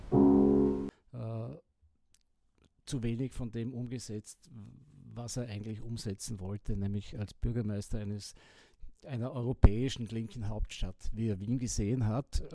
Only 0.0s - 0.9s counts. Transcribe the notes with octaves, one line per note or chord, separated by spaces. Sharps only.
C#2 C#3 G#3 F#4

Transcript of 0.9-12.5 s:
äh, zu wenig von dem umgesetzt, was er eigentlich umsetzen wollte, nämlich als Bürgermeister eines einer europäischen linken Hauptstadt, wie er Wien gesehen hat.